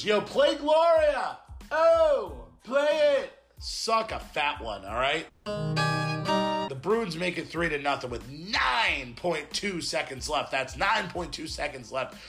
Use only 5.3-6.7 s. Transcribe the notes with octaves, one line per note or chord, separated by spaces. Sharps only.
B1 D#3 G#3
G4 D5 G#5
G3 D#4 D5 A#5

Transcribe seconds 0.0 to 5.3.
Yo, play Gloria! Oh, play it! Suck a fat one, all right?